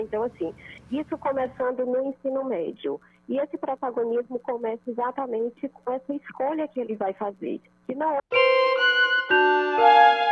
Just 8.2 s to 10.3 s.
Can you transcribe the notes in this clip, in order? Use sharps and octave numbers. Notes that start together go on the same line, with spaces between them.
B4 C5 C6 D7 F7
C6 F#6
D4 F#4 A5 G6 F7
A#4 F5 G#5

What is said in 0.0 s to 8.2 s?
Então, assim, isso começando no ensino médio. E esse protagonismo começa exatamente com essa escolha que ele vai fazer, que não é